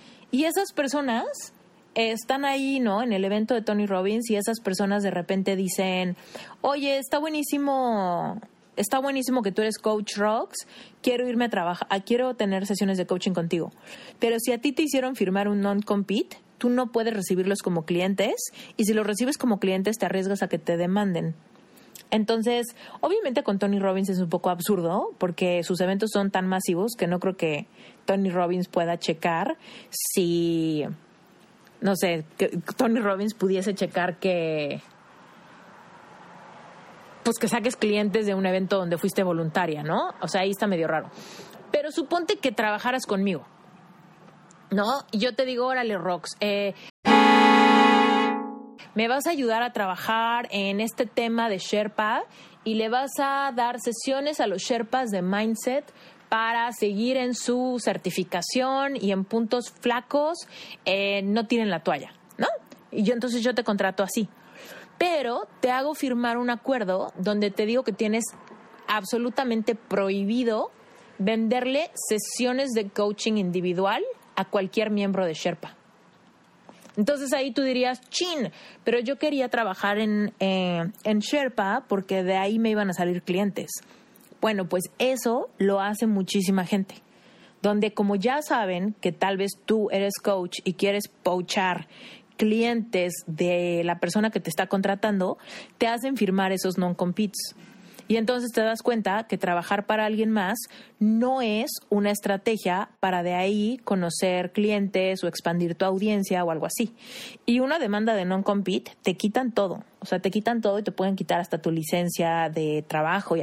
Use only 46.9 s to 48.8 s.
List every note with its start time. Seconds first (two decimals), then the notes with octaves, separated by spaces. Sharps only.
47.05 A3 B3 C#4 G#4 A4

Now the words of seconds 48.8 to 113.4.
me vas a ayudar a trabajar en este tema de Sherpa y le vas a dar sesiones a los Sherpas de Mindset para seguir en su certificación y en puntos flacos eh, no tiren la toalla, ¿no? Y yo entonces yo te contrato así. Pero te hago firmar un acuerdo donde te digo que tienes absolutamente prohibido venderle sesiones de coaching individual a cualquier miembro de Sherpa. Entonces ahí tú dirías, chin, pero yo quería trabajar en, eh, en Sherpa porque de ahí me iban a salir clientes. Bueno, pues eso lo hace muchísima gente. Donde como ya saben que tal vez tú eres coach y quieres poachar clientes de la persona que te está contratando, te hacen firmar esos non-competes. Y entonces te das cuenta que trabajar para alguien más no es una estrategia para de ahí conocer clientes o expandir tu audiencia o algo así. Y una demanda de non-compete te quitan todo. O sea, te quitan todo y te pueden quitar hasta tu licencia de trabajo y